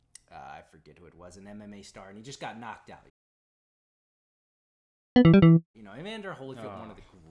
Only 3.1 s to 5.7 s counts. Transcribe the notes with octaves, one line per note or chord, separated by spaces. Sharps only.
B3
E3
G3
E3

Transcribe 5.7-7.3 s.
You know, Evander Holyfield, one of the